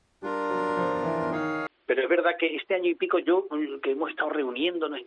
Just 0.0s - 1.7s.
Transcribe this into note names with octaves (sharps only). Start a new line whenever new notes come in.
G3 D4 F4 A#4
F#3
F3
E3
D#3 D#4 G#4 C#5 F5